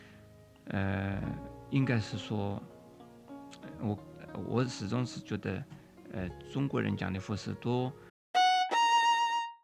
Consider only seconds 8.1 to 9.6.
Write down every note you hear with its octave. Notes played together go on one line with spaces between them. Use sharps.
F#5
A#5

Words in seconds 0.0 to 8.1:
呃，应该是说，我我始终是觉得，呃，中国人讲的佛事，都